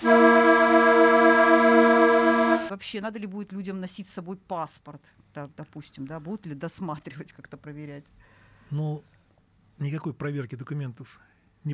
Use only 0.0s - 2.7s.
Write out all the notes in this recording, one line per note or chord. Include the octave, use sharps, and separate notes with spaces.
A#3 E4